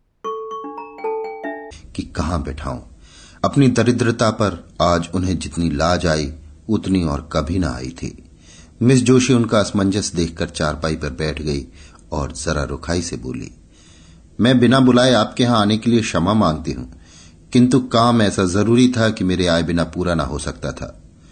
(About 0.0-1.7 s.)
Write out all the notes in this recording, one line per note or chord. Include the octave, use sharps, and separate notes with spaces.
A4 C#6
C#6
D4
A#5
G5
A4 A5
G5
D4 E5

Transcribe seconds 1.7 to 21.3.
कि कहाँ बैठाऊं। अपनी दरिद्रता पर आज उन्हें जितनी लाज आई, उतनी और कभी न आई थी। मिस जोशी उनका असमंजस देखकर चारपाई पर बैठ गई और जरा रुखाई से बोली, मैं बिना बुलाए आपके यहाँ आने के लिए क्षमा मांगती हूँ, किंतु काम ऐसा ज़रूरी था कि मेरे आए बिना पूरा ना हो सकता था।